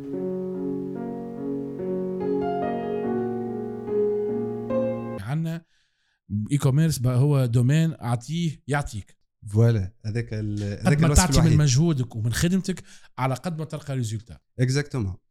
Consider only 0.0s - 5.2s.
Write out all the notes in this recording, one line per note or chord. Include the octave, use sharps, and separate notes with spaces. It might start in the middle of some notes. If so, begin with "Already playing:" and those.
Already playing: C#3
F#3
C#3
A#3
C#3
F#3
C#3 G#4
F5
A#3 D#5
G#4
A#2 F#4
G#3
G#3 G#4
A#2
A#2 C5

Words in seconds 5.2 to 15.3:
عندنا e-commerce هو domaine أعطيه يعطيك. voilà هذاك هذاك قد ما تعطي من مجهودك ومن خدمتك على قد ما تلقى résultat exactement